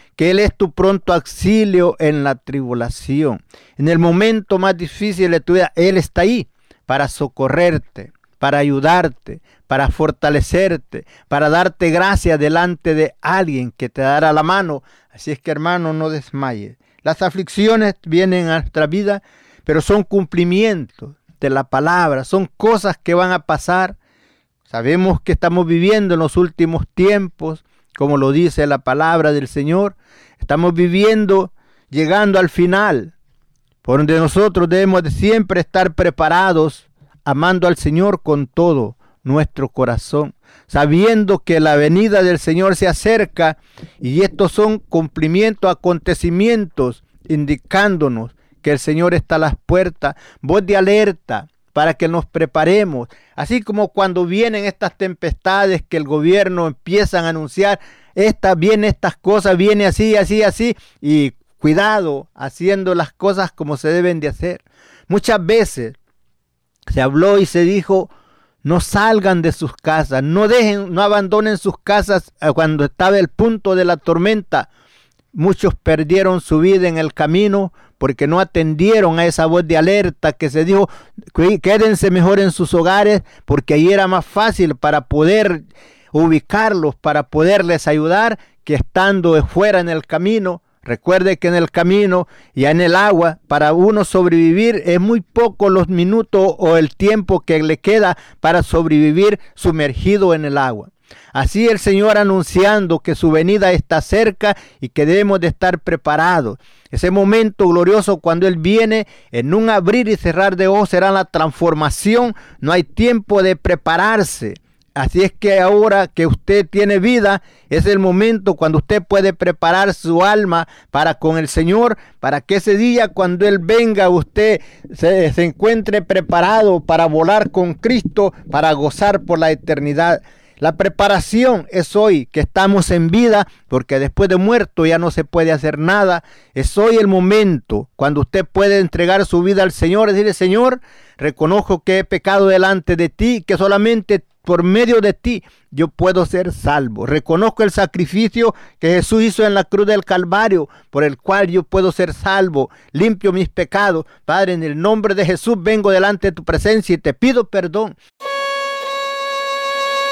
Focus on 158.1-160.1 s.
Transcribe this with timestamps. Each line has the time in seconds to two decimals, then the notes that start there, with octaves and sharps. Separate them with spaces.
158.23 C#5
158.87 C#5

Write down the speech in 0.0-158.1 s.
que Él es tu pronto auxilio en la tribulación. En el momento más difícil de tu vida, Él está ahí para socorrerte, para ayudarte, para fortalecerte, para darte gracia delante de alguien que te dará la mano. Así es que hermano, no desmayes. Las aflicciones vienen a nuestra vida, pero son cumplimientos de la palabra, son cosas que van a pasar. Sabemos que estamos viviendo en los últimos tiempos, como lo dice la palabra del Señor. Estamos viviendo, llegando al final, por donde nosotros debemos de siempre estar preparados, amando al Señor con todo nuestro corazón, sabiendo que la venida del Señor se acerca y estos son cumplimientos, acontecimientos indicándonos que el Señor está a las puertas, voz de alerta para que nos preparemos. Así como cuando vienen estas tempestades que el gobierno empiezan a anunciar, esta, viene estas cosas, viene así, así, así, y cuidado haciendo las cosas como se deben de hacer. Muchas veces se habló y se dijo, no salgan de sus casas, no dejen, no abandonen sus casas eh, cuando estaba el punto de la tormenta. Muchos perdieron su vida en el camino porque no atendieron a esa voz de alerta que se dijo, quédense mejor en sus hogares porque ahí era más fácil para poder ubicarlos, para poderles ayudar que estando fuera en el camino. Recuerde que en el camino y en el agua, para uno sobrevivir, es muy poco los minutos o el tiempo que le queda para sobrevivir sumergido en el agua. Así el Señor anunciando que su venida está cerca y que debemos de estar preparados. Ese momento glorioso cuando Él viene en un abrir y cerrar de ojos será la transformación. No hay tiempo de prepararse. Así es que ahora que usted tiene vida, es el momento cuando usted puede preparar su alma para con el Señor, para que ese día cuando Él venga usted se, se encuentre preparado para volar con Cristo, para gozar por la eternidad. La preparación es hoy que estamos en vida, porque después de muerto ya no se puede hacer nada. Es hoy el momento cuando usted puede entregar su vida al Señor decirle, Señor, reconozco que he pecado delante de ti, que solamente por medio de ti yo puedo ser salvo. Reconozco el sacrificio que Jesús hizo en la cruz del Calvario, por el cual yo puedo ser salvo. Limpio mis pecados. Padre, en el nombre de Jesús vengo delante de tu presencia y te pido perdón.